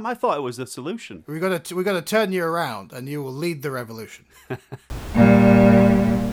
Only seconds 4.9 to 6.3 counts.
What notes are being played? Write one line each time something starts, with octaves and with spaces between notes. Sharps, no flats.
A#2 G3